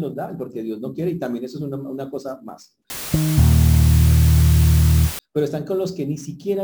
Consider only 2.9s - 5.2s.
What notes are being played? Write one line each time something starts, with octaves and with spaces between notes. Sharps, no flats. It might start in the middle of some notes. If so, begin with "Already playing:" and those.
D#3
D#2 A#2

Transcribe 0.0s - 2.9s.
los da, porque Dios no quiere y también eso es una, cosa más.